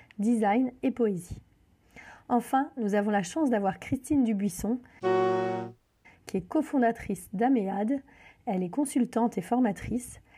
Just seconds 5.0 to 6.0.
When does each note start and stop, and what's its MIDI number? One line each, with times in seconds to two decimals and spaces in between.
5.03 5.65 46
5.03 5.65 54
5.03 5.65 66